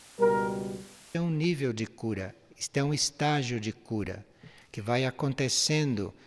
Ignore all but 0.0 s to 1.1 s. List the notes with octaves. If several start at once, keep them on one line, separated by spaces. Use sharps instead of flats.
C#2 B2 G3 A#4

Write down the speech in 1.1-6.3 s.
é um nível de cura, isto é um estágio de cura que vai acontecendo